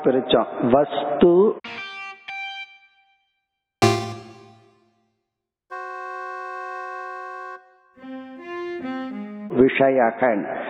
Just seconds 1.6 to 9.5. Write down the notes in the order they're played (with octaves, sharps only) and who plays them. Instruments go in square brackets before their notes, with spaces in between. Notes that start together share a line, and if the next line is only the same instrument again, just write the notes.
[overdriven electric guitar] A2 A#3
G4
G5
[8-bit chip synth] A2 F4 G4
[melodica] F#4 C5
[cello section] C4
F4
C4
G#3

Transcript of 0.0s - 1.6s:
பிரிச்சோம். வஸ்து